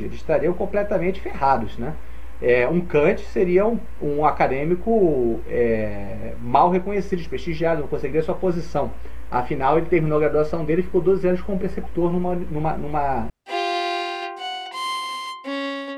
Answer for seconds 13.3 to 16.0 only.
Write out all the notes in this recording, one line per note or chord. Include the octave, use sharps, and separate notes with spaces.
F4 G4
F#5
C6
C#4